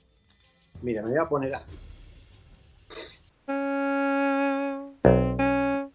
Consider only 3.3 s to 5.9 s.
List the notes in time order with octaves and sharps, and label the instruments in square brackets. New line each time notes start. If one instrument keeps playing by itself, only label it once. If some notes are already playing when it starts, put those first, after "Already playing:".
[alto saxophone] C#4
[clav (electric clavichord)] B1 [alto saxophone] C4
[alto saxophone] C#4